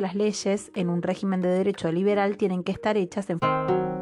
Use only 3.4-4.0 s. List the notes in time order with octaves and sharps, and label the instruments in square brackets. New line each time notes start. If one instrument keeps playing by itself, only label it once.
[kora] D#3 C4
F#3